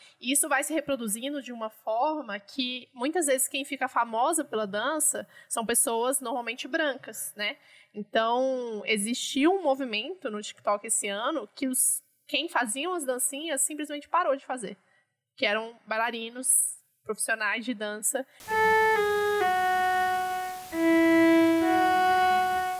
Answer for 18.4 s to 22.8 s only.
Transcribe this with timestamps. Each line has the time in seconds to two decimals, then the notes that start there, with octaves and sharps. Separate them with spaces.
18.50 A4
18.96 G#4
19.41 F#4
20.76 E4
21.65 F#4